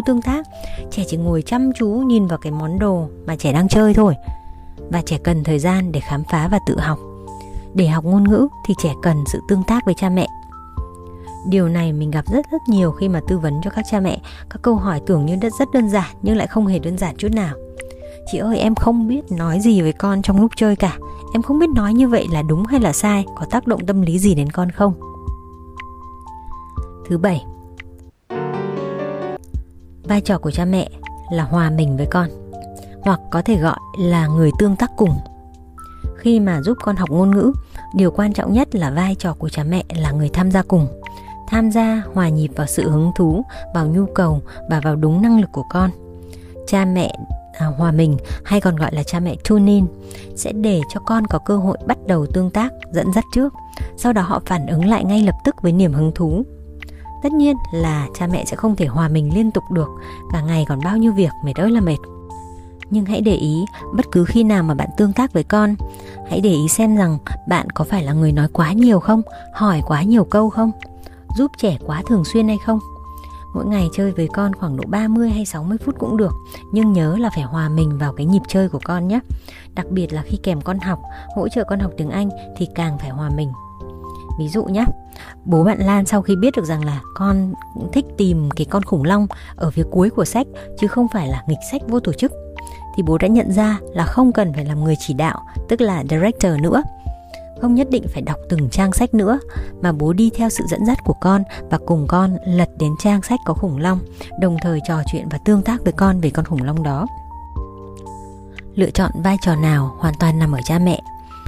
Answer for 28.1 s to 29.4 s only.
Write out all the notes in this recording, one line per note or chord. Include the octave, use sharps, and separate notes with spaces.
D3 F#3 A#3 F#4
G3 G4
C#4 C#5
D4 D5
F#4